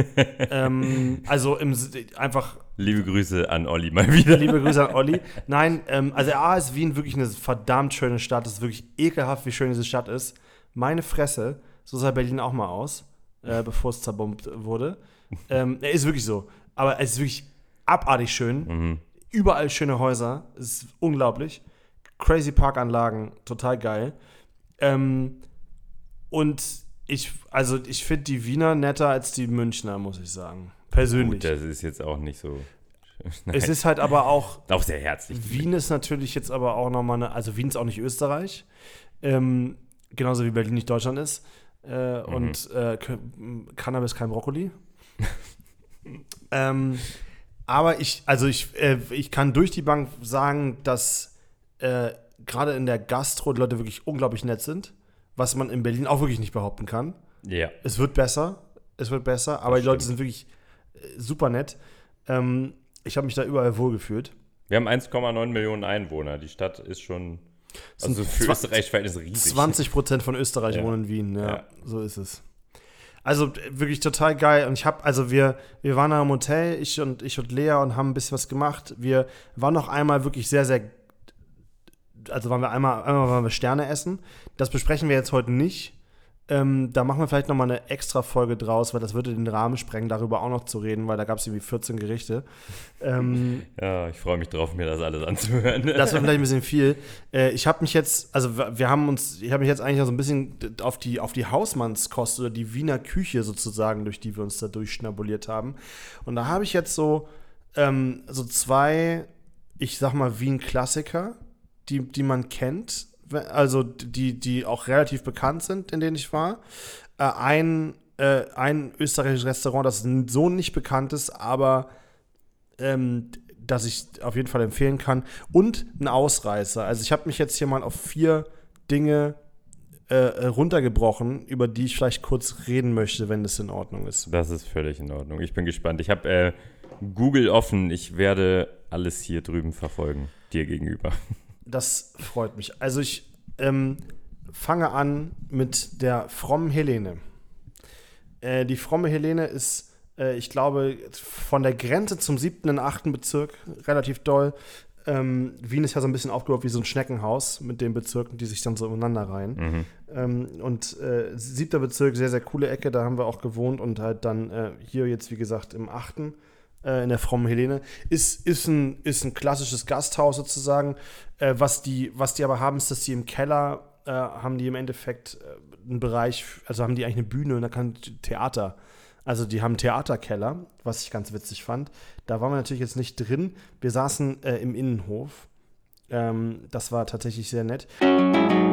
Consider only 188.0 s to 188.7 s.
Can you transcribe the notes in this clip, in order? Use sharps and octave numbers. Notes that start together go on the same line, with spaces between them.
C#4 F#4
F#3
G#2 E4
F#3 D#4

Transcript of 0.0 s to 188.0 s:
ähm, also im, einfach Liebe Grüße an Olli mal wieder. liebe Grüße an Olli. Nein, ähm, also A ist Wien wirklich eine verdammt schöne Stadt. Es ist wirklich ekelhaft, wie schön diese Stadt ist. Meine Fresse, so sah Berlin auch mal aus, äh, bevor es zerbombt wurde. Ähm, er ist wirklich so. Aber es ist wirklich abartig schön. Überall schöne Häuser. Es ist unglaublich. Crazy Parkanlagen, total geil. Ähm, und ich, also ich finde die Wiener netter als die Münchner, muss ich sagen. Persönlich. Gut, das ist jetzt auch nicht so. es ist halt aber auch Auch sehr herzlich. Wien ist natürlich jetzt aber auch nochmal eine, also Wien ist auch nicht Österreich, ähm, genauso wie Berlin nicht Deutschland ist. Äh, Und äh, Cannabis kein Brokkoli. ähm, aber ich, also ich, äh, ich kann durch die Bank sagen, dass äh, gerade in der Gastro die Leute wirklich unglaublich nett sind, was man in Berlin auch wirklich nicht behaupten kann. Ja. Es wird besser, es wird besser, aber die Leute sind wirklich äh, super nett. Ähm, ich habe mich da überall wohlgefühlt. Wir haben 1,9 Millionen Einwohner. Die Stadt ist schon Also für Österreich ist riesig. 20 Prozent von Österreich Ja. wohnen in Wien, ja, Ja. so ist es. Also äh, wirklich total geil. Und ich habe, also wir, wir waren da im Hotel, ich und ich und Lea und haben ein bisschen was gemacht. Wir waren noch einmal wirklich sehr, sehr, also waren wir einmal, einmal waren wir Sterne essen. Das besprechen wir jetzt heute nicht. Ähm, da machen wir vielleicht noch mal eine extra Folge draus, weil das würde den Rahmen sprengen, darüber auch noch zu reden, weil da gab es irgendwie 14 Gerichte. Ähm, Ja, ich freue mich drauf, mir das alles anzuhören. das war vielleicht ein bisschen viel. Äh, ich habe mich jetzt, also wir haben uns, ich habe mich jetzt eigentlich so ein bisschen auf die, auf die Hausmannskost oder die Wiener Küche sozusagen, durch die wir uns da durchschnabuliert haben. Und da habe ich jetzt so, ähm, so zwei, ich sag mal, Wien-Klassiker, die, die man kennt, also die, die auch relativ bekannt sind, in denen ich war. Äh, ein, äh, ein österreichisches Restaurant, das so nicht bekannt ist, aber ähm, das ich auf jeden Fall empfehlen kann. Und ein Ausreißer. Also ich habe mich jetzt hier mal auf vier Dinge äh, äh, runtergebrochen, über die ich vielleicht kurz reden möchte, wenn das in Ordnung ist. Das ist völlig in Ordnung. Ich bin gespannt. Ich habe äh, Google offen. Ich werde alles hier drüben verfolgen, dir gegenüber. Das freut mich. Also ich ähm, fange an mit der frommen Helene. Äh, die fromme Helene ist, äh, ich glaube, von der Grenze zum siebten und achten Bezirk relativ doll. Ähm, Wien ist ja so ein bisschen aufgebaut wie so ein Schneckenhaus mit den Bezirken, die sich dann so umeinander reihen. Ähm, und äh, siebter Bezirk, sehr, sehr coole Ecke, da haben wir auch gewohnt und halt dann äh, hier jetzt, wie gesagt, im achten in der frommen Helene. Ist, ist, ein, ist ein klassisches Gasthaus sozusagen. Äh, was, die, was die aber haben, ist, dass die im Keller äh, haben die im Endeffekt äh, einen Bereich, also haben die eigentlich eine Bühne und da kann Theater. Also die haben einen Theaterkeller, was ich ganz witzig fand. Da waren wir natürlich jetzt nicht drin. Wir saßen äh, im Innenhof. Ähm, das war tatsächlich sehr nett.